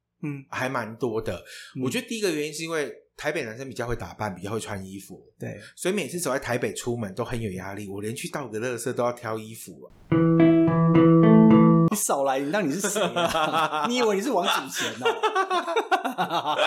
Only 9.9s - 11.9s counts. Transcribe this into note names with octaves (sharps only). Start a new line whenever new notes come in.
E3
E4
E3
E3
A3
E3